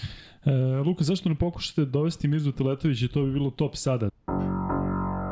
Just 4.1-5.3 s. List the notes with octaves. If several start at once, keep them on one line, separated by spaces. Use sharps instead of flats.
F#1
F#1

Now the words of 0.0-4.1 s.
E, Luka, zašto ne pokušate dovesti Mirzu Teletovića, to bi bilo top sada.